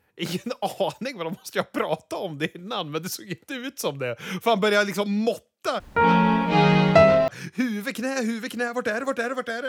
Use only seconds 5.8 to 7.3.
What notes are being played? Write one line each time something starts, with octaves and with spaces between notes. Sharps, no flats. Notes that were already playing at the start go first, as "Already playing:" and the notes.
F3 A3 C#4 A#4
D#3 F#3 A#3 D#4 G#4
G3 C4 E5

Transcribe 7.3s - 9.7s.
huvud, knä, huvud, knä, vart är det, vart är det, vart är det?